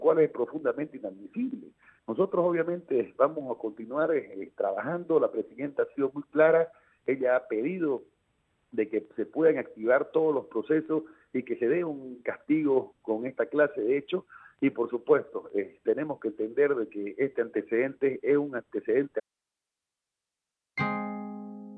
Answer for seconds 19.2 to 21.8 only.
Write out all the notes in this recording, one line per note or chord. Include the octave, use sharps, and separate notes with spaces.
G#3 C4 C7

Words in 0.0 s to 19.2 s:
cual es profundamente inadmisible. Nosotros obviamente vamos a continuar eh, trabajando, la presidenta ha sido muy clara, ella ha pedido de que se puedan activar todos los procesos y que se dé un castigo con esta clase de hechos, y por supuesto, eh, tenemos que entender de que este antecedente es un antecedente